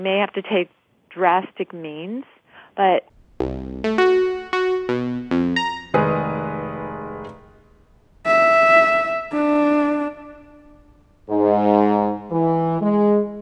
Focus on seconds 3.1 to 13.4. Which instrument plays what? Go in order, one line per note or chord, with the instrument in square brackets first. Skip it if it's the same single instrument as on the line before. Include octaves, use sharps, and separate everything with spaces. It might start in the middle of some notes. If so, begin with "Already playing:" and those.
[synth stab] C2
A3
F#4
F#4
B2
F2
A#5
[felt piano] F1 D#3 G#3 G#4 B4
[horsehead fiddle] E5
D4
[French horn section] G#2
E3
G#3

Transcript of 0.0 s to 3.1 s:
may have to take drastic means, But